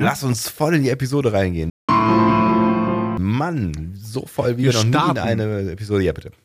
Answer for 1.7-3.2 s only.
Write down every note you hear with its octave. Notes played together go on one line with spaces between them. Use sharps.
A2 C6
F3
A2
F3
A2
F3